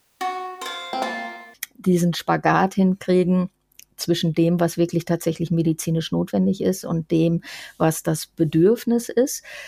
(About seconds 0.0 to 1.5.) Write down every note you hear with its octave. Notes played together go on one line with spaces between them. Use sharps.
F#4
C5 F5
C4
A#3 F4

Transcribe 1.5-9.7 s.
diesen Spagat hinkriegen zwischen dem, was wirklich tatsächlich medizinisch notwendig ist und dem, was das Bedürfnis ist.